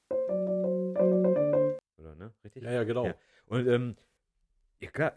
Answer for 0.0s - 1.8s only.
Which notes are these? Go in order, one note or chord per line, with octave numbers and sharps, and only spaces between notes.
C5
F#3 D5
D5
C5
D5
F#3 C5
D5
C5
D3 D5
C5